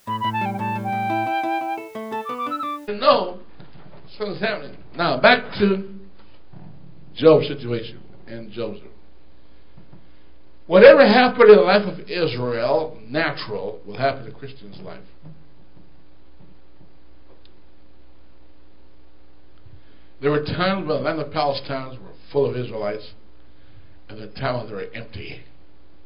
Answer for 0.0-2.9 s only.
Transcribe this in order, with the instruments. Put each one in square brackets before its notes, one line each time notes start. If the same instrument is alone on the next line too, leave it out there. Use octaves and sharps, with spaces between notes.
[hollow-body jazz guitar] A2 [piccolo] B5
[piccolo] B5
[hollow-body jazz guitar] A2
[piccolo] A5
[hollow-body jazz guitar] G3 [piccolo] G5
[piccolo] G5
[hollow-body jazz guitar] A2 [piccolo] A5
[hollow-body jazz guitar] G3
[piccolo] G5
[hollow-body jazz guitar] A2
E4
E4
E4
E4
A4
A3
[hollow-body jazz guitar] A4 [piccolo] A5
[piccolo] D6
[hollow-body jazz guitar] B3
[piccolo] D6
[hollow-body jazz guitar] D4 [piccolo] E6
[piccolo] E6
[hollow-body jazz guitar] D4 [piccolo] D6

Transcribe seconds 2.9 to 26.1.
know something's happening. Now, back to Job's situation and Joseph. Whatever happened in the life of Israel, natural, will happen in Christian's life. There were times when the land of Palestine were full of Israelites, and the towns were empty.